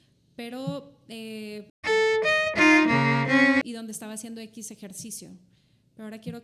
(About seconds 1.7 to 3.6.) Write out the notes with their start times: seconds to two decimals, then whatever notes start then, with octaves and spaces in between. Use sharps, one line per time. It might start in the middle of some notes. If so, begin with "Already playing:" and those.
1.84 A4
2.24 D#5
2.56 D#4 F4
2.87 C#3 A#3
3.27 C4 C#4